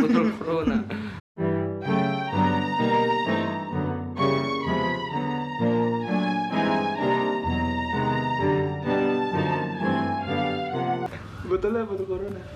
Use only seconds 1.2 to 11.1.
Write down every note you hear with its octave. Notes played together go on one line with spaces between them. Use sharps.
G2 E3 G3
C#3 F#3 A3 G5
G2 D3 F#3 B3 D4 A#5
B2 G3 A#3 D#4
G2 E3 A3 C4 D#4
F#2 D3 F#3 B3
C#3 E3 G3 A#3 C#6
E2 C3 F3 G#3 B5
D3 F#3 B3 A#5
A#2 F3 A#3 D4
A#2 F#3 A3 D4 G#5
G2 E3 G#3 C4 D#4 G#5
C3 D#3 G3 A#3 D4 A#5
E2 B2 F#3 A#5
C3 D#3 G#3 B3
F#2 D3 G3
B2 G3 B3 D4 A5
F#2 D3 F3 A#3 D#4
G2 E3 A3 C4 G#5
F#2 D3 G3 B3 F5
C3 F3 A#3 F#5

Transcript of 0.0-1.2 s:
botol corona